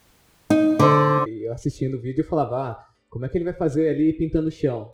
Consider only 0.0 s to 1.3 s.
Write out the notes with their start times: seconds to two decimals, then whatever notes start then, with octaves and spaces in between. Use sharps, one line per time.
0.50 D#4
0.79 D3 A4 C5 D5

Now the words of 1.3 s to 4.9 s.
E assistindo o vídeo e falava, ah, como é que ele vai fazer ali pintando o chão?